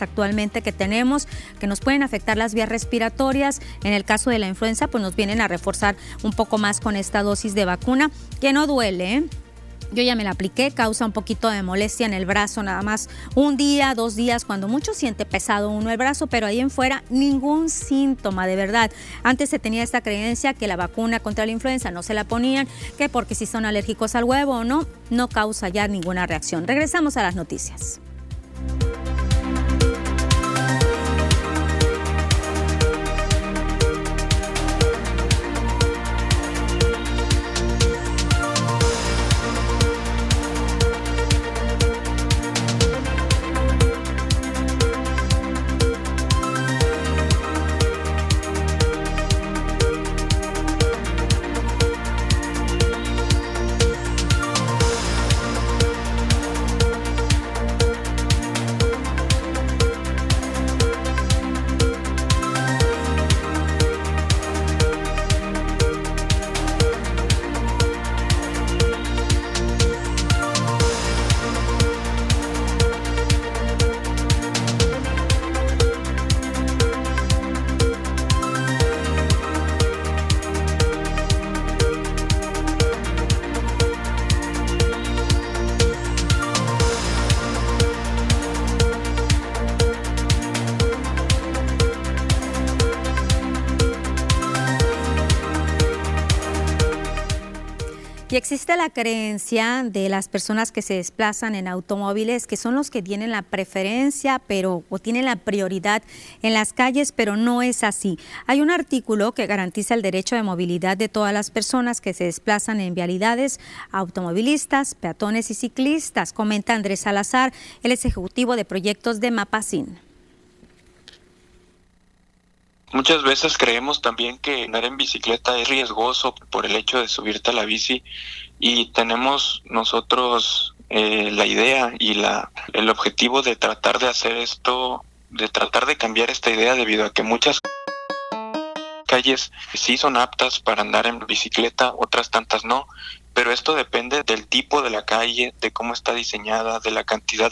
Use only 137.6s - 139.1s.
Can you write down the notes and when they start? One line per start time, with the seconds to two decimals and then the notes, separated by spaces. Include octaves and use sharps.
137.65 C#5
137.87 C#5
138.10 C#5
138.32 A3
138.54 D#4
138.76 D#4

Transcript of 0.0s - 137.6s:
actualmente que tenemos, que nos pueden afectar las vías respiratorias. En el caso de la influenza, pues nos vienen a reforzar un poco más con esta dosis de vacuna, que no duele. ¿eh? Yo ya me la apliqué, causa un poquito de molestia en el brazo, nada más un día, dos días, cuando mucho siente pesado uno el brazo, pero ahí en fuera ningún síntoma, de verdad. Antes se tenía esta creencia que la vacuna contra la influenza no se la ponían, que porque si son alérgicos al huevo o no, no causa ya ninguna reacción. Regresamos a las noticias. La creencia de las personas que se desplazan en automóviles que son los que tienen la preferencia, pero o tienen la prioridad en las calles, pero no es así. Hay un artículo que garantiza el derecho de movilidad de todas las personas que se desplazan en vialidades, automovilistas, peatones y ciclistas, comenta Andrés Salazar, el ejecutivo de proyectos de Mapacin. Muchas veces creemos también que andar en bicicleta es riesgoso por el hecho de subirte a la bici y tenemos nosotros eh, la idea y la, el objetivo de tratar de hacer esto de tratar de cambiar esta idea debido a que muchas